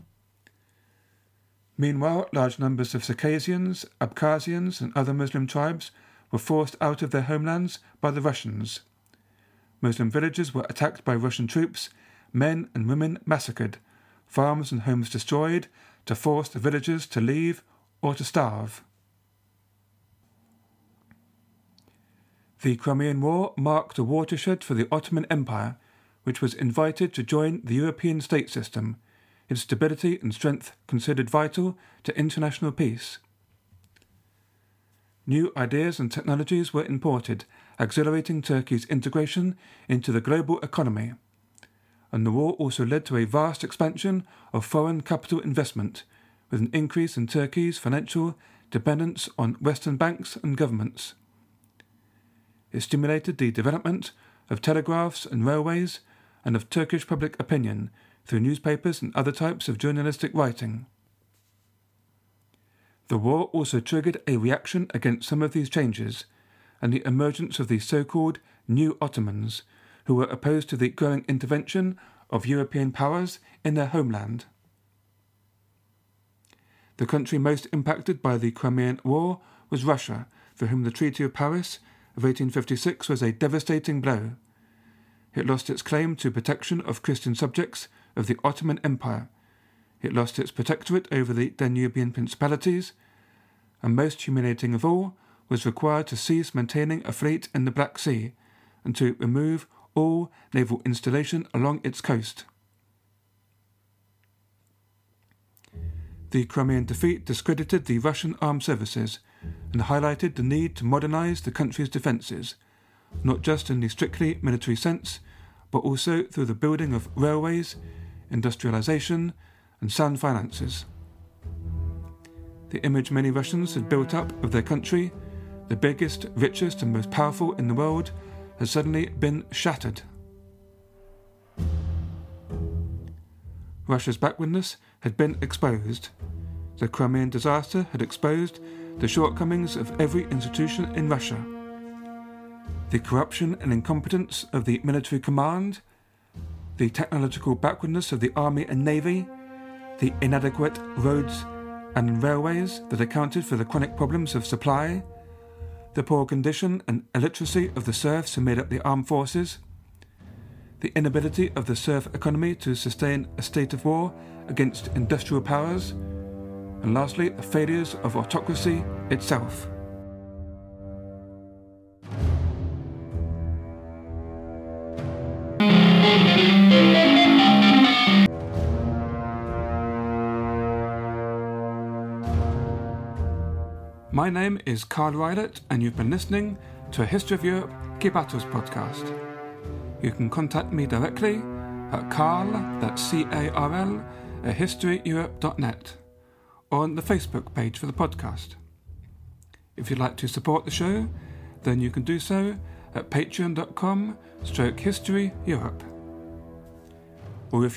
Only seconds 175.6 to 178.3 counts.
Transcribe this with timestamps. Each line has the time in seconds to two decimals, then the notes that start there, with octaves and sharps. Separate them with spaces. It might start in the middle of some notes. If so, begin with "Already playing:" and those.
Already playing: G#3
175.69 F3
176.03 G3 G#4
176.27 F4
176.37 G3 F#4
176.71 E4 C5
176.94 E5
177.05 C#4
177.16 F5
177.39 G#3 G5
177.62 G5
177.73 C4
177.84 F#5
178.07 G3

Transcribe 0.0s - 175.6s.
Meanwhile, large numbers of Circassians, Abkhazians, and other Muslim tribes were forced out of their homelands by the Russians. Muslim villages were attacked by Russian troops, men and women massacred, farms and homes destroyed to force the villagers to leave or to starve. The Crimean War marked a watershed for the Ottoman Empire, which was invited to join the European state system, its stability and strength considered vital to international peace. New ideas and technologies were imported, accelerating Turkey's integration into the global economy. And the war also led to a vast expansion of foreign capital investment, with an increase in Turkey's financial dependence on Western banks and governments. It stimulated the development of telegraphs and railways and of Turkish public opinion through newspapers and other types of journalistic writing. The war also triggered a reaction against some of these changes and the emergence of the so called New Ottomans, who were opposed to the growing intervention of European powers in their homeland. The country most impacted by the Crimean War was Russia, for whom the Treaty of Paris of 1856 was a devastating blow. It lost its claim to protection of Christian subjects of the Ottoman Empire. It lost its protectorate over the Danubian principalities, and most humiliating of all, was required to cease maintaining a fleet in the Black Sea and to remove all naval installation along its coast. The Crimean defeat discredited the Russian armed services and highlighted the need to modernize the country's defences, not just in the strictly military sense, but also through the building of railways, industrialization, and sound finances. The image many Russians had built up of their country, the biggest, richest, and most powerful in the world, has suddenly been shattered. Russia's backwardness had been exposed. The Crimean disaster had exposed the shortcomings of every institution in Russia. The corruption and incompetence of the military command, the technological backwardness of the army and navy, the inadequate roads and railways that accounted for the chronic problems of supply, the poor condition and illiteracy of the serfs who made up the armed forces, the inability of the serf economy to sustain a state of war against industrial powers, and lastly, the failures of autocracy itself.